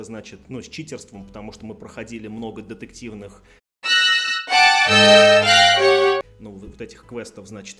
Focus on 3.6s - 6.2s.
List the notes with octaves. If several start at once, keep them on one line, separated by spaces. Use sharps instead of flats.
E6 F#6 A#6
F#5 G5 A5 D6 F#6
G#2 A4 D#5 G5 E6 G6
F5 G5 F#6 A#6
G4 C#5 F#5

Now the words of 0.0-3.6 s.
значит, ну, с читерством, потому что мы проходили много детективных,